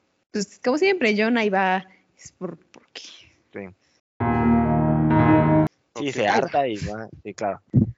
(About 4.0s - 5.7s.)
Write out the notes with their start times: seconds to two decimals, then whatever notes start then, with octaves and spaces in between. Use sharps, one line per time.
4.20 D#2 A#2
4.43 A#3
4.65 D#3
4.88 D#3
5.10 G#2 D#3
5.19 A#2
5.28 G#2 D#3